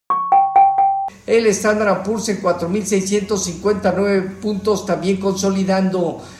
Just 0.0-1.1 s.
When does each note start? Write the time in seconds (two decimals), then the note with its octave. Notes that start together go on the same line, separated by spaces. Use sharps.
0.10 C#6
0.32 G5
0.56 G5
0.78 G5